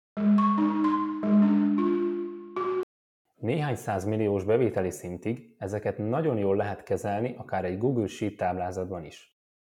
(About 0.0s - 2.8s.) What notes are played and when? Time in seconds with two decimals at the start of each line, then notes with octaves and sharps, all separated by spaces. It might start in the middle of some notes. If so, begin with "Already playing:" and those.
0.17 G#3
0.38 C#6
0.58 D#4
0.84 C6
1.23 G#3
1.42 D4
1.78 F4
2.56 F#4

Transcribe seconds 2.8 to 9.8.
Néhány milliós bevételi szintig ezeket nagyon jól lehet kezelni akár egy Google Sheet táblázatban is.